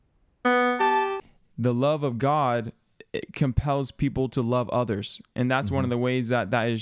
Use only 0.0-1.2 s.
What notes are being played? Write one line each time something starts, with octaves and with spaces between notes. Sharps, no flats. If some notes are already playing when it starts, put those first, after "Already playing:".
B3
G4 A5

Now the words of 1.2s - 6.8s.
the love of God it compels people to love others, and that's one of the ways that that is